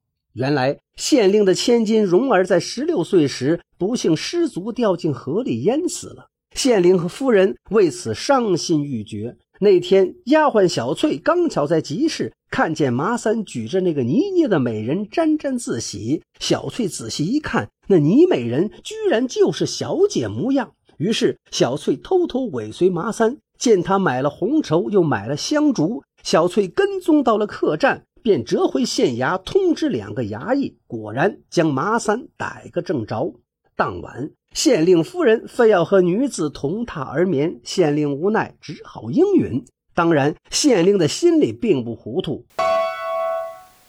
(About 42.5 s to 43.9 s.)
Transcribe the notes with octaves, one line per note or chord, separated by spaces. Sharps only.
E5 F#5 C#6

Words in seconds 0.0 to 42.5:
原来县令的千金蓉儿在十六岁时不幸失足掉进河里淹死了，县令和夫人为此伤心欲绝。那天，丫鬟小翠刚巧在集市看见麻三举着那个泥捏的美人沾沾自喜。小翠仔细一看，那泥美人居然就是小姐模样。于是，小翠偷偷尾随麻三，见他买了红绸，又买了香烛。小翠跟踪到了客栈，便折回县衙通知两个衙役，果然将麻三逮个正着。当晚。县令夫人非要和女子同榻而眠，县令无奈，只好应允。当然，县令的心里并不糊涂。